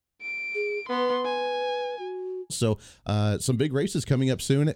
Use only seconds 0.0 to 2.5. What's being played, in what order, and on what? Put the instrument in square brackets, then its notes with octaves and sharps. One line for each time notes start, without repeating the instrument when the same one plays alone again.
[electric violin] D7
[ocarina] G#4
[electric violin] B3 C6 [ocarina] B4
[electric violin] G#5
[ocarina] F#4